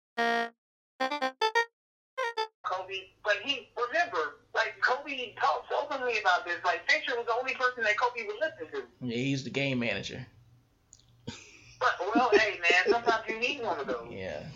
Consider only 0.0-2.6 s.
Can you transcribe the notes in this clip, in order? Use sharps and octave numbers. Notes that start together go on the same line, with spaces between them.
A#3
C4
D4
C4
A4
A#4
C5
A#4
A4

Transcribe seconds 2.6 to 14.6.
Kobe. But he remember, like Kobe talks openly about this. Like Fisher was the only person that Kobe would listen to. Yeah, he's the game manager. But well, hey man, sometimes you need one of those. Yeah.